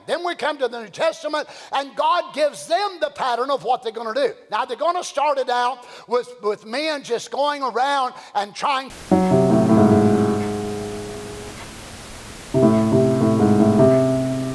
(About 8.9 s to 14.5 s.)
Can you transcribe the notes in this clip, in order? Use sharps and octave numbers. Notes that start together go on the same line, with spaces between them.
F#3
C3
A2
A2
G#2
G#2
C3
A2
C3
A2
G#2
A2
C3